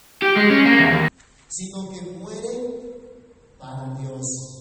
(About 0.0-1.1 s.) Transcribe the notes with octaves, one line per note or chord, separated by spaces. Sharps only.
G4
G#3
C#4
A#3
E2
D#2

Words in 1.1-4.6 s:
sino que muere para Dios,